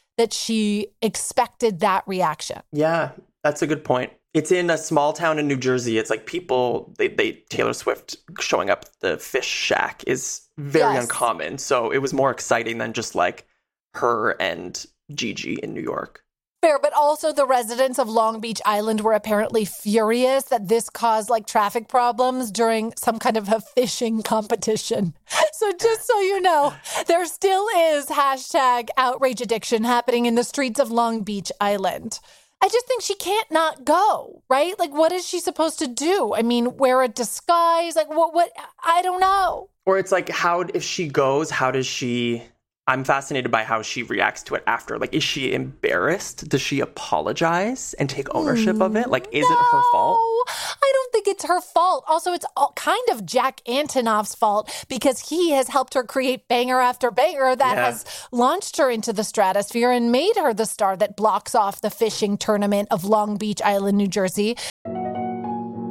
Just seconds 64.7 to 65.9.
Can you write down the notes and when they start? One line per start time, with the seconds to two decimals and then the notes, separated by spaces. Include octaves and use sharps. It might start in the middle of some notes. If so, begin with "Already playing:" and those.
64.85 A#2 F#3 E5
64.95 F#5
65.05 D#5
65.15 A#2 F#3 F#5
65.43 A#2 F#3 G#5
65.73 A#2 F#3